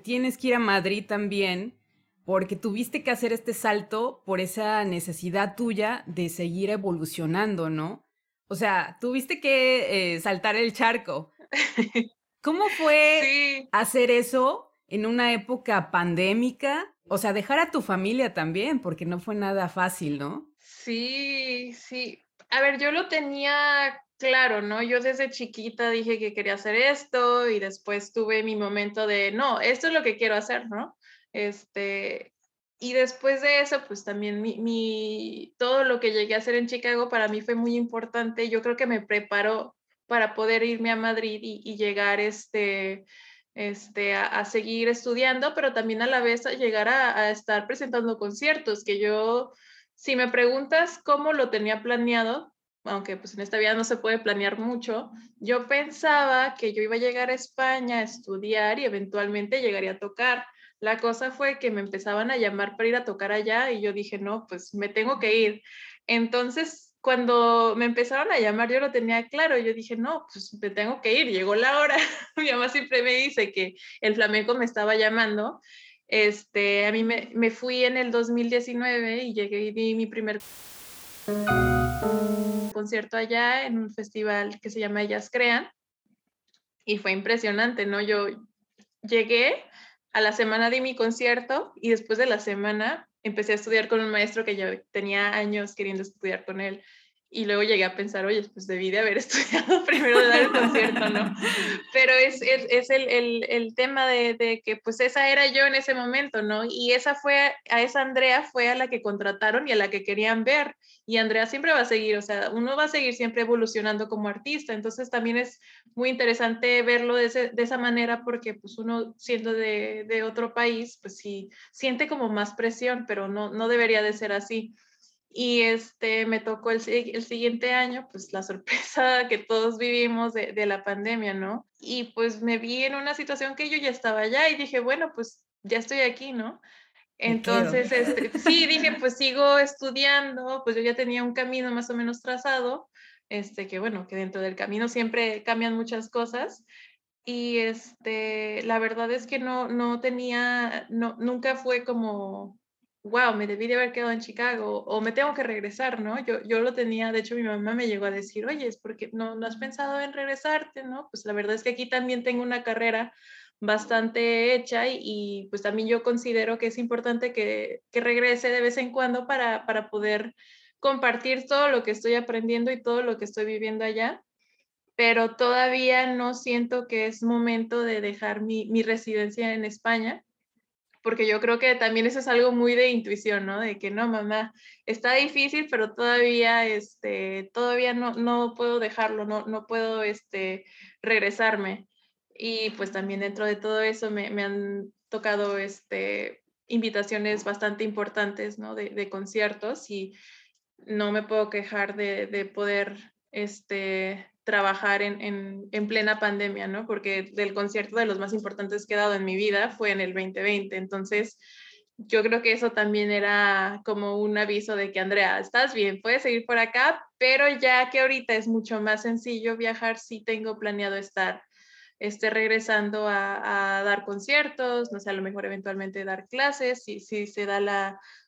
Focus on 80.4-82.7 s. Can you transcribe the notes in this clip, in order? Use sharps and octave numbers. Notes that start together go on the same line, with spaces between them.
G#3
C#2 B2 F5 F#5 D#6 F#6
G#3 A3 A4